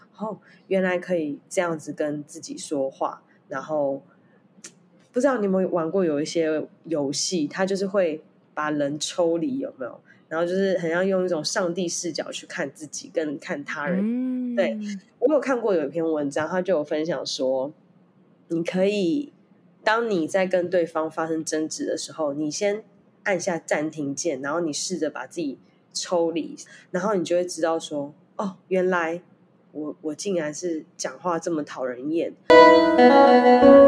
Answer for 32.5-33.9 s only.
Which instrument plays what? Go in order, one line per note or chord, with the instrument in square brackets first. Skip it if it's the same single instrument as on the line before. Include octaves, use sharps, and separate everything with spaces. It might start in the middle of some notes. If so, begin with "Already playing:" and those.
Already playing: [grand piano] D#4 E4 D#5 E5 [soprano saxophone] B4
[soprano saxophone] B3
C#4
B3
B3
[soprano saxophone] B3 [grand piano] C#4 C#5